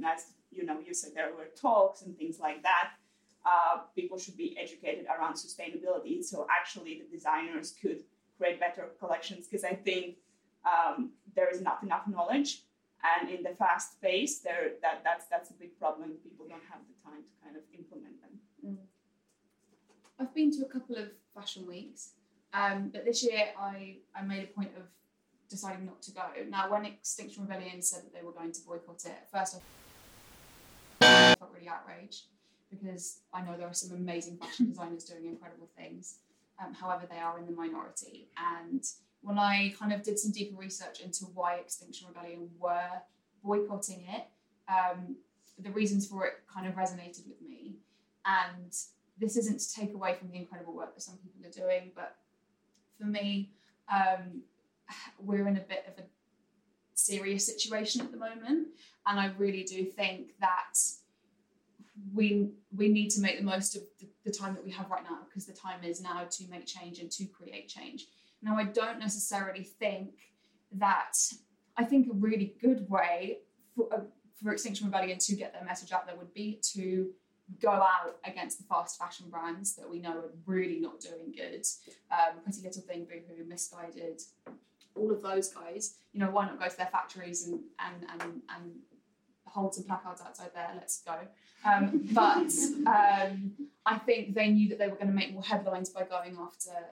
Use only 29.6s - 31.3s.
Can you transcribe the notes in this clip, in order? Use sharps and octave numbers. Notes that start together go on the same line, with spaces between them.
B3 D#4 G6 F#7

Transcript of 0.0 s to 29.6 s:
And as you know, you said there were talks and things like that. Uh, people should be educated around sustainability. So actually, the designers could create better collections because I think um, there is not enough knowledge, and in the fast pace, there that that's that's a big problem. People don't have the time to kind of implement them. Mm. I've been to a couple of fashion weeks, um, but this year I I made a point of deciding not to go. Now, when Extinction Rebellion said that they were going to boycott it, at first I